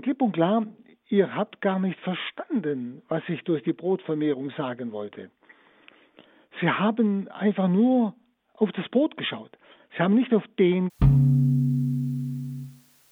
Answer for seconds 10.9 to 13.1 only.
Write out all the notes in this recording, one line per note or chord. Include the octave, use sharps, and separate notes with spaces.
C#3 B3